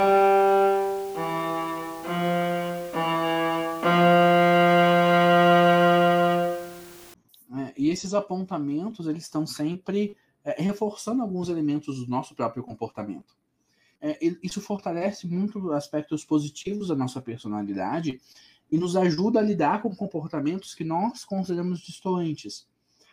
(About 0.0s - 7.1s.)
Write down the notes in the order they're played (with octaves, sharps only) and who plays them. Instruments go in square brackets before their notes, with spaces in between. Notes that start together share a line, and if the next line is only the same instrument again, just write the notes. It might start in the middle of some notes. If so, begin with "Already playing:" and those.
Already playing: [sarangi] G3
E3
F3
E3
F3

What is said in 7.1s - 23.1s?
É, e esses apontamentos, eles estão sempre é, reforçando alguns elementos do nosso próprio comportamento. É, isso fortalece muito aspectos positivos da nossa personalidade e nos ajuda a lidar com comportamentos que nós consideramos distantes.